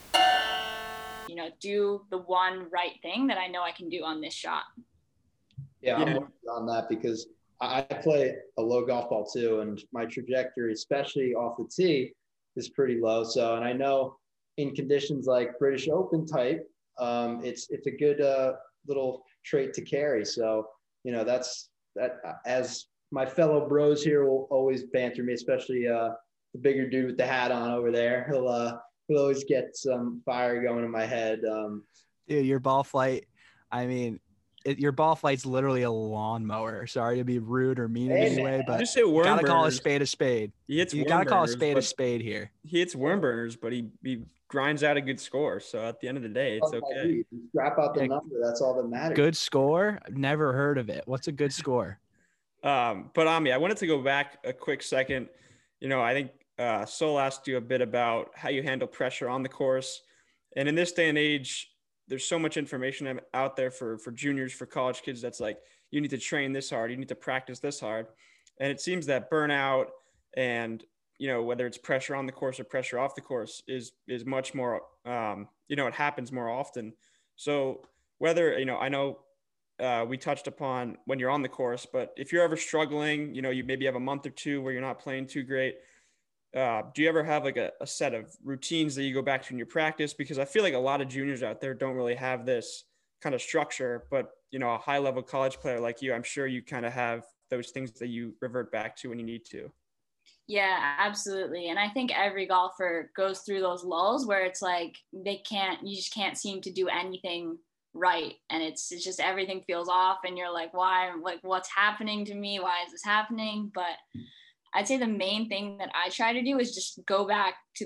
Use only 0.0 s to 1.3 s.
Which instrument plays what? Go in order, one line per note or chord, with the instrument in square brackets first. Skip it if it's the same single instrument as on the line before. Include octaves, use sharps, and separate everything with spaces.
[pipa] A3 F5 F#5